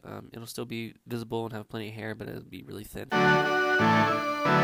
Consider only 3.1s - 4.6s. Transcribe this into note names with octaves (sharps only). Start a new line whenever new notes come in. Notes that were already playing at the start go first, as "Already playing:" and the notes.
D3 F#3 A3 D4 F#4
D4 F#4
A2 E3 A3 D4
E4
D4
D3 F#3 A3 B3 E4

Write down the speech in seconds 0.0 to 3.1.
Um, it'll still be visible and have plenty of hair, but it'll be really thin